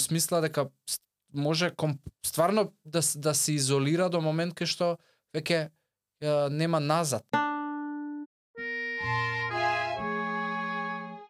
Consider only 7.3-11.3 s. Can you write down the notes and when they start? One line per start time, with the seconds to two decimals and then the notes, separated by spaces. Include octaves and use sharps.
7.33 D4
8.58 B3 A#4
9.00 F2 A#2 A5 C6
9.51 F4 G#4 E5 G#5
9.98 F3 A3 G#4 C#5